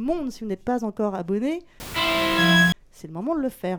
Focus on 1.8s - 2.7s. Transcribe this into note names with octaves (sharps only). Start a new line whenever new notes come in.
E4 C5
F3 G#6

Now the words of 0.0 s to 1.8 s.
monde. Si vous n'êtes pas encore abonné,